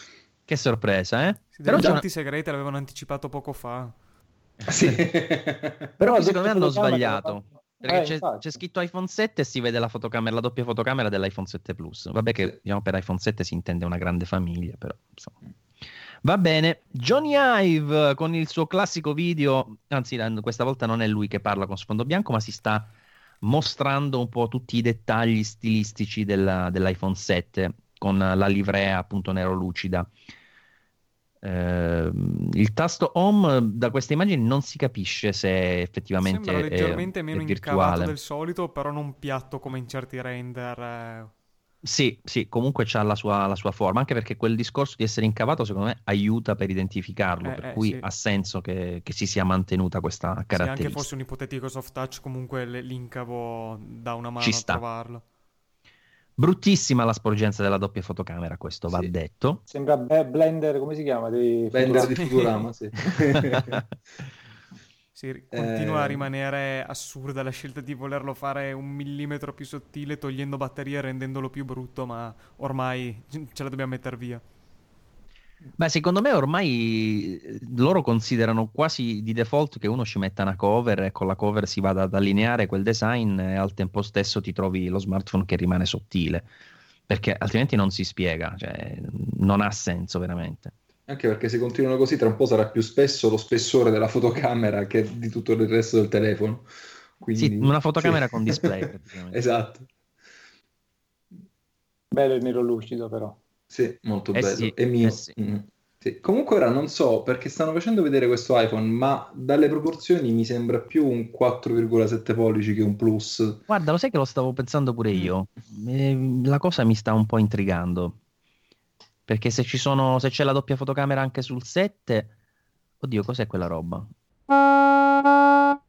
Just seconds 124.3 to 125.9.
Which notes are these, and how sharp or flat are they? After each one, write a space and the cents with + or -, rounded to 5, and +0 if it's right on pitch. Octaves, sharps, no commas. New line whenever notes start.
C#4 +5
C#4 +35